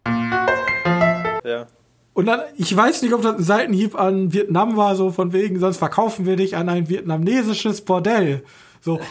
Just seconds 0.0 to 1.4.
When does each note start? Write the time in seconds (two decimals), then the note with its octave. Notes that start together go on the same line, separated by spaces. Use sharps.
0.06 A#2
0.32 F#4
0.48 C5
0.68 C7
0.85 F3
1.01 E5
1.25 A4